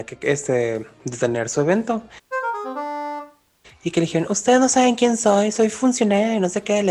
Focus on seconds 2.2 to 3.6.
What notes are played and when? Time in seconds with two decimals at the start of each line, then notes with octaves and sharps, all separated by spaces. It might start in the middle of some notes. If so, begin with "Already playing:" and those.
2.32 C5
2.43 A#4
2.54 G#4
2.64 C4
2.75 D4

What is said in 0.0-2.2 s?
que este, detener su evento